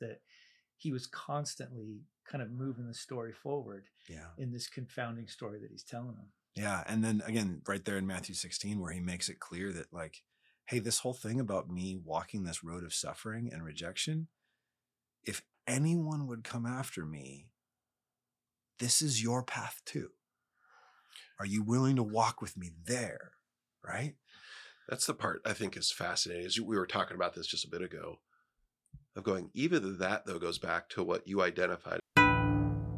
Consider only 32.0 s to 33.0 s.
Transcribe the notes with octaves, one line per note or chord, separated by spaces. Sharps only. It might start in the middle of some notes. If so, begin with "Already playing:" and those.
A1 D2 D4 B4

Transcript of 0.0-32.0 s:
that he was constantly kind of moving the story forward Yeah. in this confounding story that he's telling them. Yeah. And then again, right there in Matthew 16, where he makes it clear that, like, hey, this whole thing about me walking this road of suffering and rejection, if anyone would come after me, this is your path too. Are you willing to walk with me there? Right? That's the part I think is fascinating. As we were talking about this just a bit ago, of going, even that though goes back to what you identified